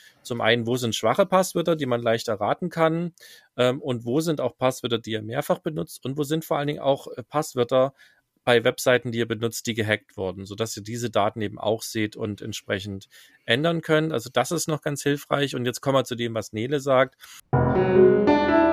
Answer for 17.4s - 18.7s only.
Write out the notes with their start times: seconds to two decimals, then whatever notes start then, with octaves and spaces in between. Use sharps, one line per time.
17.53 F1
17.75 F#3
17.95 G#3
18.27 D4
18.48 E4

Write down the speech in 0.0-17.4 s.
zum einen, wo sind schwache Passwörter, die man leicht erraten kann, ähm, und wo sind auch Passwörter, die ihr mehrfach benutzt und wo sind vor allen Dingen auch äh, Passwörter, bei Webseiten, die ihr benutzt, die gehackt wurden, sodass ihr diese Daten eben auch seht und entsprechend ändern könnt. Also das ist noch ganz hilfreich. Und jetzt kommen wir zu dem, was Nele sagt.